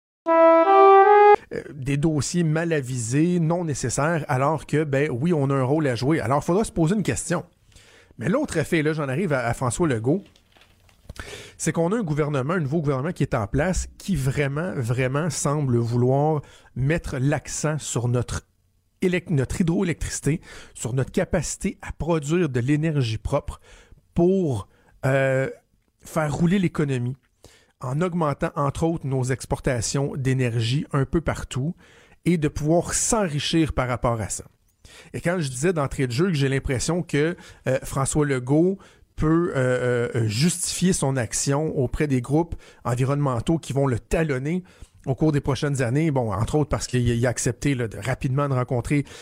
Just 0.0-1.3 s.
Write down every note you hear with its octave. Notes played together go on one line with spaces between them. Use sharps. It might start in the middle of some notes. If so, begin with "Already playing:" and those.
E4
G4
G#4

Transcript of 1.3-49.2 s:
euh, des, dossiers mal avisés, non nécessaires, alors que, ben oui, on a un rôle à jouer. Alors, il faudra se poser une question. Mais l'autre effet, là, j'en arrive à François Legault, c'est qu'on a un gouvernement, un nouveau gouvernement qui est en place, qui vraiment, vraiment semble vouloir mettre l'accent sur notre notre hydroélectricité, sur notre capacité à produire de l'énergie propre pour euh, faire rouler l'économie en augmentant entre autres nos exportations d'énergie un peu partout et de pouvoir s'enrichir par rapport à ça. Et quand je disais d'entrée de jeu que j'ai l'impression que euh, François Legault peut euh, justifier son action auprès des groupes environnementaux qui vont le talonner, au cours des prochaines années, bon, entre autres parce qu'il a accepté rapidement de rencontrer